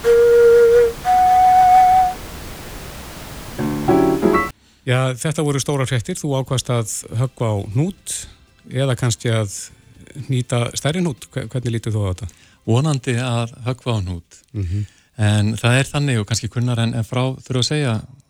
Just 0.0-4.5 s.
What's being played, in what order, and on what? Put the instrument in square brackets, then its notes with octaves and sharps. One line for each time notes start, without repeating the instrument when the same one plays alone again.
[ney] A#4
F#5
[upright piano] D2
D3 F#3 C#4 E4 G4
G2 F3 F#3 E4 G#4
C#6 E6 B6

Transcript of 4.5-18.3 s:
Já, þetta voru stóra fréttir. Þú ákvast að höggva á hnút eða kannski að nýta stærri hnút. Hve- Hvernig lítur þú á þetta? Vonandi að höggva á hnút. En það er þannig og kannski kunnar en, en frá þurfa að segja